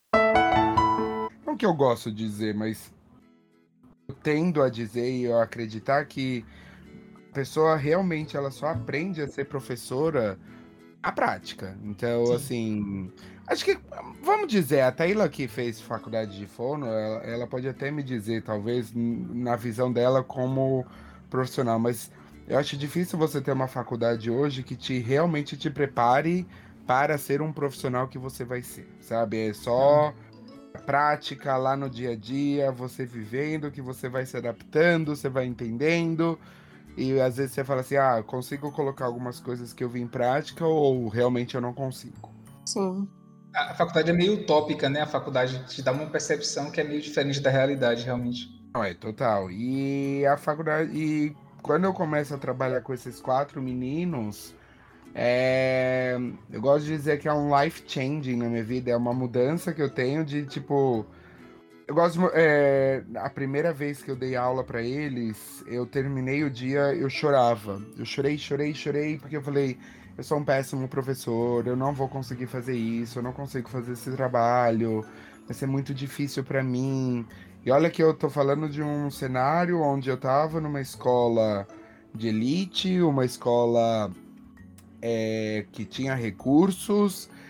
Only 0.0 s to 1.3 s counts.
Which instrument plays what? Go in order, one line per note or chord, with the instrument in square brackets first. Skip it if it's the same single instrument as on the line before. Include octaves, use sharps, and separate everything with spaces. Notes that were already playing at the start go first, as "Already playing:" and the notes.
[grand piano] A3 E5
E4 F#5
F#5
A2 A5
A2 B5
A3